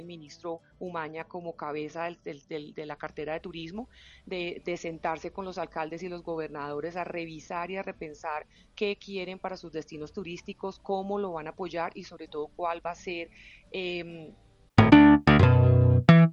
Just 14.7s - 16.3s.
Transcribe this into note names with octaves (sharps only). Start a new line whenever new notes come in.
G#1 A2
D2 D4
D2
F#2 B2
E3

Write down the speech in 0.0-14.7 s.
el ministro Umaña como cabeza del, de la cartera de turismo, de, sentarse con los alcaldes y los gobernadores a revisar y a repensar qué quieren para sus destinos turísticos, cómo lo van a apoyar y sobre todo cuál va a ser eh,